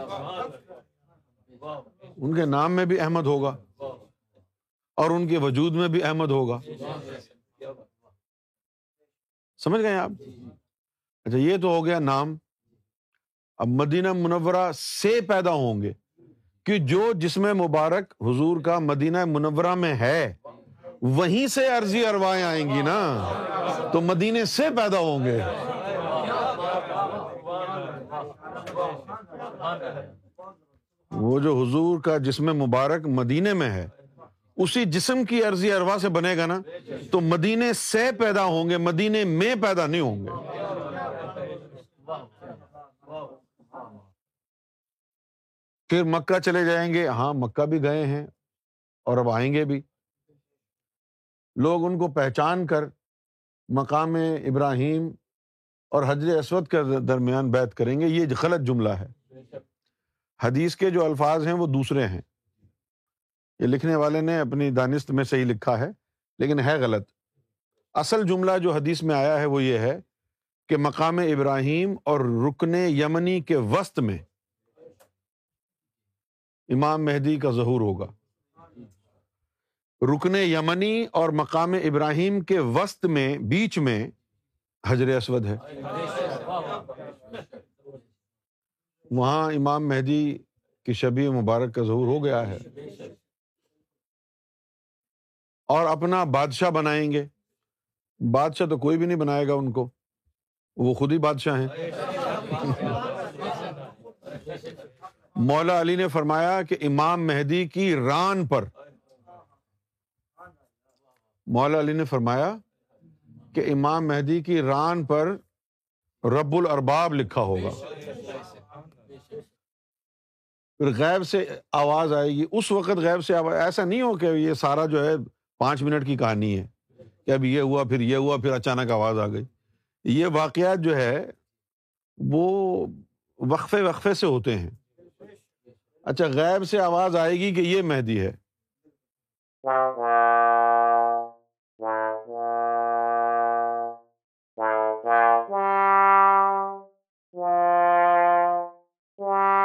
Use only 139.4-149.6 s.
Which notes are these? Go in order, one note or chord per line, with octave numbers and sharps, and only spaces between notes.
C3
A#2
A2
A#2
A2
A#2
G3
F3
G3